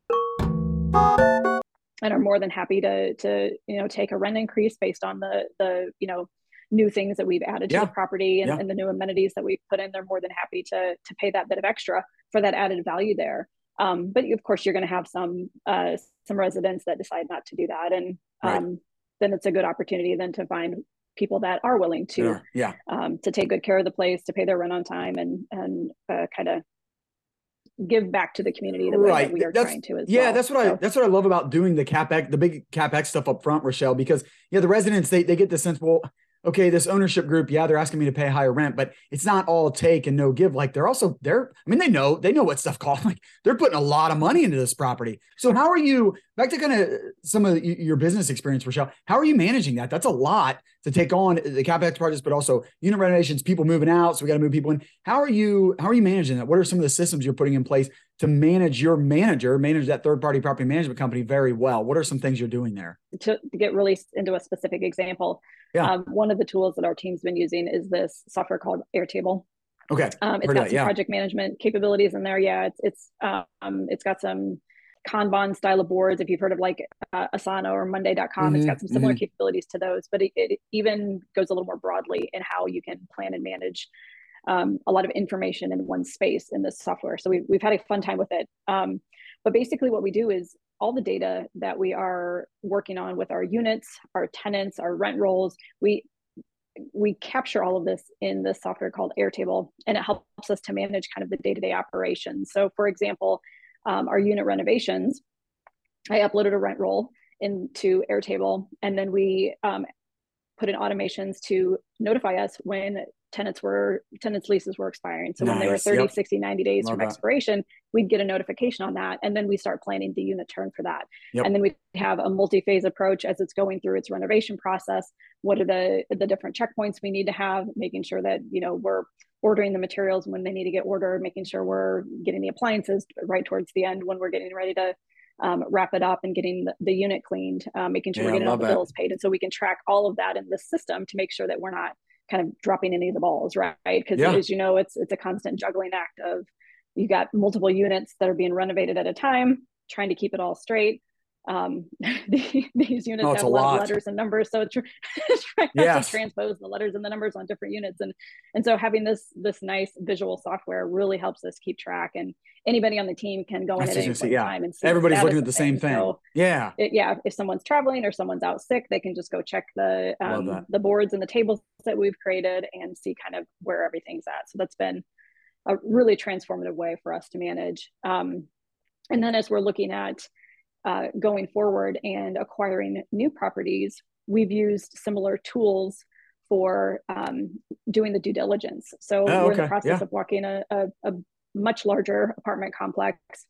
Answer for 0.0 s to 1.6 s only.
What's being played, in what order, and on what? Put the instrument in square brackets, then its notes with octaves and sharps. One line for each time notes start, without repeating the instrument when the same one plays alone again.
[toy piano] A#4 C#6
[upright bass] D2 E3
[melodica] B3 G#4 [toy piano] G4
[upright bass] A#3 [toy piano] C5 E5 [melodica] A5
[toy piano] G4 [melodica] F#5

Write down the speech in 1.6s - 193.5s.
and are more than happy to to you know take a rent increase based on the the you know new things that we've added yeah. to the property and, yeah. and, the new amenities that we've put in they're more than happy to to pay that bit of extra for that added value there um, but of course you're going to have some uh, some residents that decide not to do that and um, right. then it's a good opportunity then to find people that are willing to yeah, yeah. Um, to take good care of the place to pay their rent on time and and uh, kind of give back to the community the way right. that we are that's, trying to as yeah well. that's what so. i that's what i love about doing the capex the big capex stuff up front roschelle because yeah the residents they, they get the sense well okay, this ownership group, yeah, they're asking me to pay higher rent, but it's not all take and no give. Like they're also they're, I mean, they know they know what stuff costs. Like they're putting a lot of money into this property. So how are you back to kind of some of your business experience, Roschelle? How are you managing that? That's a lot to take on uh, the capex projects, but also unit renovations, people moving out, so we got to move people in. How are you how are you managing that? What are some of the systems you're putting in place to manage your manager, manage that third party property management company very well? What are some things you're doing there? To, to get really into a specific example, yeah. Um, one of the tools that our team's been using is this software called Airtable. Okay. Um, it's Heard got that, some yeah. project management capabilities in there. Yeah, it's it's um, it's got some Kanban style of boards. If you've heard of like uh, Asana or Monday.com, mm-hmm, it's got some similar mm-hmm. capabilities to those, but it, it, even goes a little more broadly in how you can plan and manage um, a lot of information in one space in this software. So we, we've had a fun time with it. Um, but basically, what we do is all the data that we are working on with our units, our tenants, our rent rolls, we we capture all of this in the software called Airtable, and it helps us to manage kind of the day-to-day operations. So, for example, um, our unit renovations, I uploaded a rent roll into Airtable, and then we um, put in automations to notify us when tenants were tenants leases were expiring so nice. when they were 30 yep. 60 90 days Love from that. expiration we'd get a notification on that and then we start planning the unit turn for that yep. and then we have a multi-phase approach as it's going through its renovation process what are the the different checkpoints we need to have making sure that you know we're ordering the materials when they need to get ordered making sure we're getting the appliances right towards the end when we're getting ready to um, wrap it up and getting the, the unit cleaned, uh, making sure yeah, we're getting all the bills paid. And so we can track all of that in the system to make sure that we're not kind of dropping any of the balls, right? Because yeah. as you know, it's it's a constant juggling act of you got multiple units that are being renovated at a time, trying to keep it all straight um, these units oh, have a lot of letters and numbers, so tr- trying yes. to transpose the letters and the numbers on different units, and and so having this this nice visual software really helps us keep track. And anybody on the team can go in at any point yeah. time and see everybody's looking at the same thing. So yeah, it, yeah. If someone's traveling or someone's out sick, they can just go check the um, the boards and the tables that we've created and see kind of where everything's at. So that's been a really transformative way for us to manage. Um, and then as we're looking at uh, going forward and acquiring new properties, we've used similar tools for um, doing the due diligence. So oh, we're in the process yeah. of walking a, a, a, much larger apartment complex